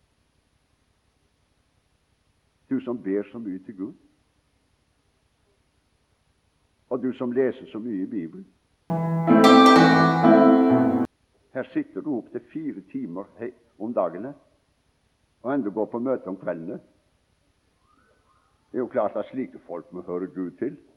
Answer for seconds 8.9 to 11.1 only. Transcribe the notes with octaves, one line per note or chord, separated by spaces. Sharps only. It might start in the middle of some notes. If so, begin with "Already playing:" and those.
Already playing: E3
A3 C4 E4
G4
G4
E3 F#4
A3 C4 E4
B2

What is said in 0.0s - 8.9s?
Du som ber så mye til Gud, og du som leser så mye i Bibelen.